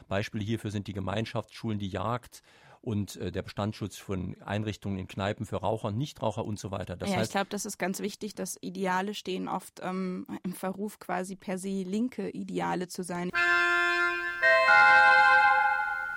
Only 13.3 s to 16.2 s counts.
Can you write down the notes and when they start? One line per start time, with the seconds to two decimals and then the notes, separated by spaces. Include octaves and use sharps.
13.35 F4 G6 E7
14.43 C5 E5 A#6
14.68 G#5 F6 F#6 C7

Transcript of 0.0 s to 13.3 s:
Beispiele hierfür sind die Gemeinschaftsschulen, die Jagd und äh, der Bestandsschutz von Einrichtungen in Kneipen für Raucher, Nichtraucher und so weiter. Das ja, heißt, ich glaube, das ist ganz wichtig, dass Ideale stehen oft ähm, im Verruf quasi per se linke Ideale zu sein.